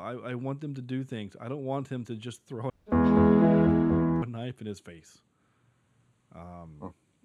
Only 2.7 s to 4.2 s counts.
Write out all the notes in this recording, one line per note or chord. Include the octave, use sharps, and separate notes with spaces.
E2 G#3
E2
E3
E2
E2